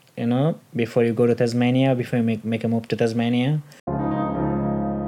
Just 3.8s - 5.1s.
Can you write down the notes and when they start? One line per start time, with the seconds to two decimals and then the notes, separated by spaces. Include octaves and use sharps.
3.87 C#2 C#3 F3 F4
3.99 D#4
4.11 D#4
4.23 D#4
4.35 C#2 C#3 F3